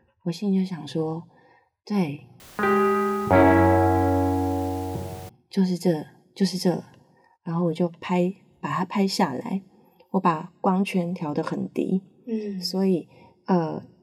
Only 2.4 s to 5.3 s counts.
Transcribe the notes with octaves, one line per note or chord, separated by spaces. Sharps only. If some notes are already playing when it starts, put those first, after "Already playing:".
G#3 G4
F#2 C#4 E4